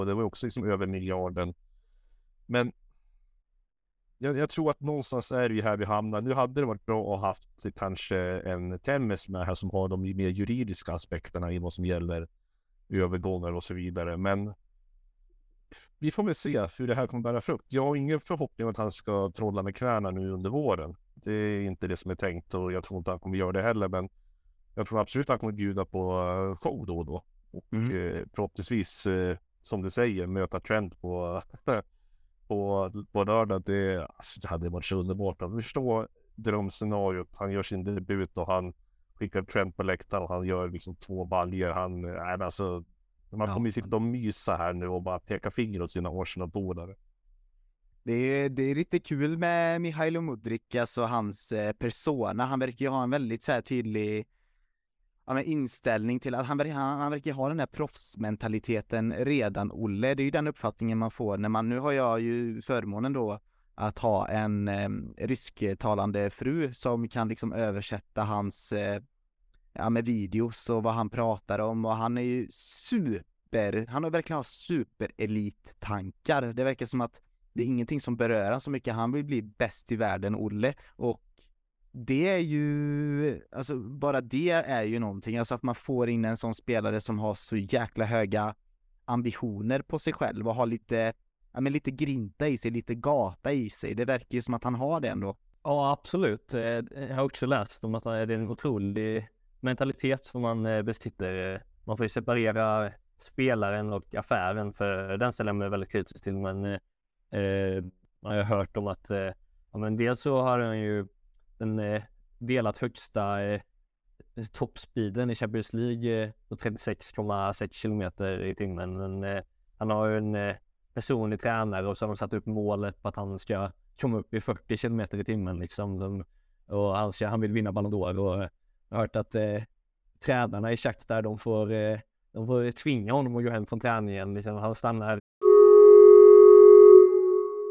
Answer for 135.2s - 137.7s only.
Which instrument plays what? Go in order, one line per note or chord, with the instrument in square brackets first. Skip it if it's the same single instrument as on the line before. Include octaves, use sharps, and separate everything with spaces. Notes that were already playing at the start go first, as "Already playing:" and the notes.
[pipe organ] F#4 G#4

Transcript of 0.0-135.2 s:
det var också liksom över miljarden. Men jag, jag, tror att någonstans är det ju här vi hamnar. Nu hade det varit bra att ha haft kanske en Temmes med här som har de mer juridiska aspekterna i vad som gäller övergångar och så vidare. Men vi får väl se hur det här kommer bära frukt. Jag har ingen förhoppning om att han ska trolla med knäna nu under våren. Det är inte det som är tänkt och jag tror inte han kommer göra det heller. Men jag tror absolut att han kommer bjuda på eh, show då och då. Och mm. eh, förhoppningsvis, eh, som du säger, möta Trent på, på, på lördag. Det, alltså, det hade varit så underbart att förstå drömscenariot. Han gör sin debut och han skickar Trent på läktaren och han gör liksom två baljer. Han, men alltså, man Ja. kommer ju sitta och mysa här nu och bara peka finger åt sina Arsenal-polare. Det är, det är lite kul med Mihailo Mudrik, alltså hans eh, persona. Han verkar ju ha en väldigt så här tydlig ja, inställning till att han, verkar- han, han verkar ha den här proffsmentaliteten redan, Olle. Det är ju den uppfattningen man får när man, nu har jag ju förmånen då att ha en eh, rysktalande fru som kan liksom översätta hans eh, ja, med videos och vad han pratar om och han är ju super, han har verkligen superelittankar. Det verkar som att det är ingenting som berör honom så mycket. Han vill bli bäst i världen, Olle. Och det är ju, alltså bara det är ju någonting. Alltså att man får in en sån spelare som har så jäkla höga ambitioner på sig själv och har lite, ja men lite grinta i sig, lite gata i sig. Det verkar ju som att han har det ändå. Ja, absolut. Eh, jag har också läst om att det är en otrolig mentalitet som man eh, besitter. Man får ju separera spelaren och affären för den ställer jag mig väldigt kritisk till. Men eh, eh, man har ju hört om att eh, ja, men dels så har han ju den eh, delat högsta eh, toppspeeden i Champions League eh, på 36,6 kilometer i timmen. Men, eh, han har ju en eh, personlig tränare och så har de satt upp målet på att han ska komma upp i 40 kilometer i timmen liksom. De, och han, ska, han vill vinna Ballon d'Or och jag har hört att eh, tränarna i Shakhtar de får, eh, de får tvinga honom att gå hem från träningen. Liksom, han stannar